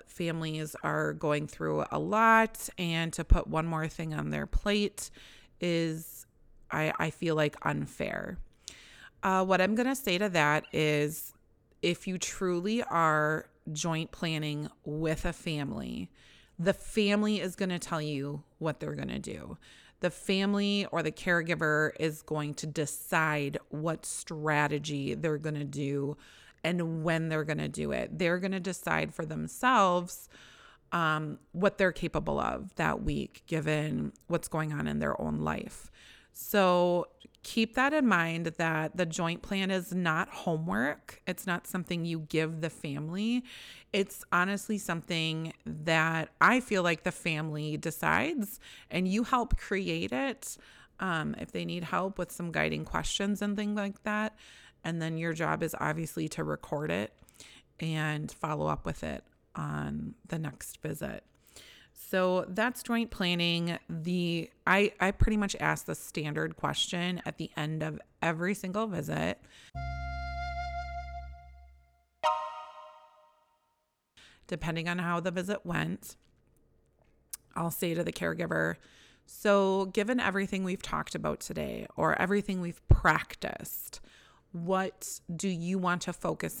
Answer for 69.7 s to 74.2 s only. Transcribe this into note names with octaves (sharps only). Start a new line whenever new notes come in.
C2 F5
D#5 F#5 A#5 C6 D#6 E6